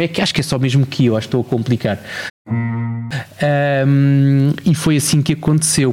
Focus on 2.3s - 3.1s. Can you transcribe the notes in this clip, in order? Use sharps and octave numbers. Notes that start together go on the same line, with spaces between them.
A#2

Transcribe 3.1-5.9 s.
Ahm, e foi assim que aconteceu.